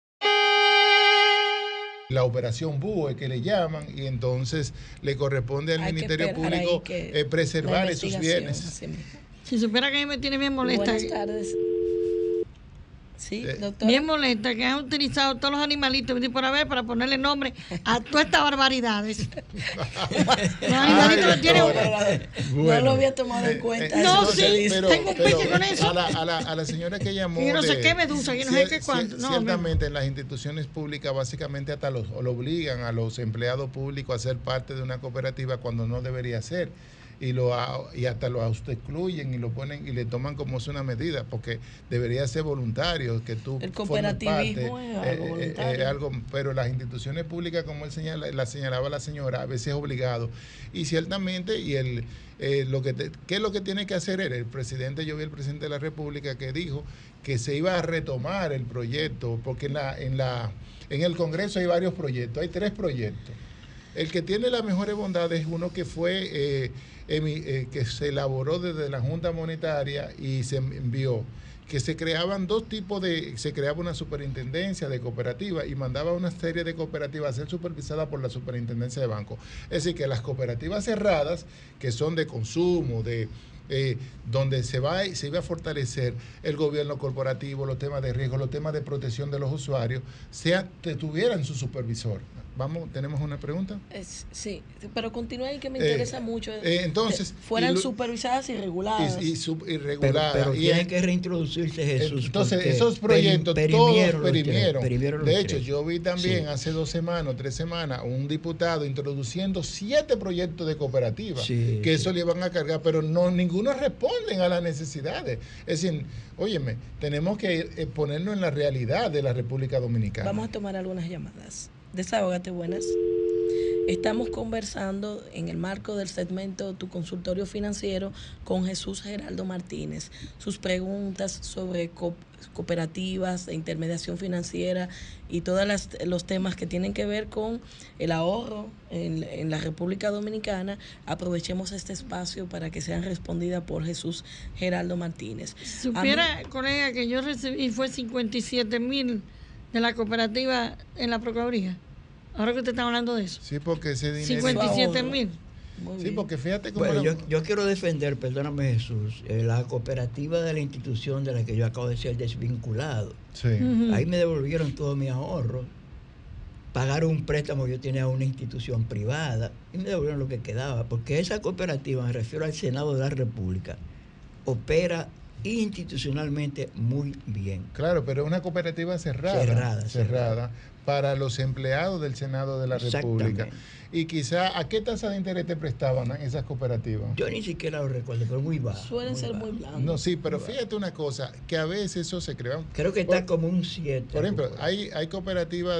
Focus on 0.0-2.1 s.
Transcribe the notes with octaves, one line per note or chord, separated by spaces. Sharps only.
G#4 G5